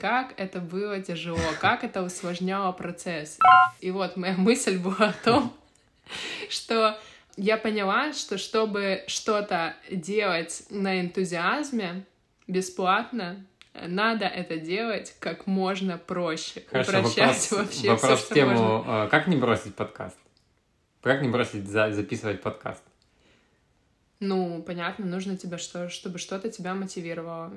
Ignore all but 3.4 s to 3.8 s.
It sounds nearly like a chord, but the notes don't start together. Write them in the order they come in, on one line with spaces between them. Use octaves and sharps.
E6 F#5 C6 F6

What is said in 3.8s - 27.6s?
И вот моя мысль была о том, что я поняла, что чтобы что-то делать на энтузиазме бесплатно, надо это делать как можно проще. Хорошо, вопрос, вообще вопрос все, в тему, можно. А, как не бросить подкаст? Как не бросить за, записывать подкаст? Ну, понятно, нужно тебе что, чтобы что-то тебя мотивировало.